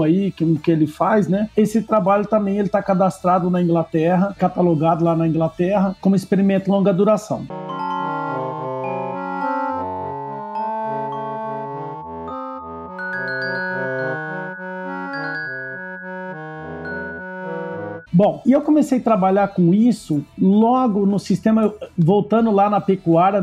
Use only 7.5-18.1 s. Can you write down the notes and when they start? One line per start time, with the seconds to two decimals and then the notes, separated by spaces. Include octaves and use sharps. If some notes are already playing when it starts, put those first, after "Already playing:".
Already playing: D#3 F#3
7.69 C#4 C6
7.79 A5
7.91 C6
7.98 D#3
8.26 C3
8.55 C3
8.83 F#3 G#5
9.13 C#4
9.41 C4 A5
9.70 F#2
9.98 C#3
10.27 G#3
10.55 A3 A5
10.84 C#3
11.12 A3 C#6
11.42 C#3
11.70 D#3
11.99 E2
12.27 C4 D#6
12.55 E2
12.84 F#3
12.99 F#6
13.13 C3 G#6
13.28 F#6
13.41 F#3 G#6
13.55 F#6
13.70 C3
13.98 D#3 F#6
14.27 F#3
14.56 F#3
14.85 C#4
15.13 D#3 G#6
15.24 F#6
15.35 G#6
15.42 C3
15.71 F#3
15.99 F#3
16.28 D#3
16.56 E2
16.85 F#3 F#6
17.14 F#3
17.42 E3
17.71 G#2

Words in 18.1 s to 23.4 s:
Bom, e eu comecei a trabalhar com isso logo no sistema, voltando lá na pecuária,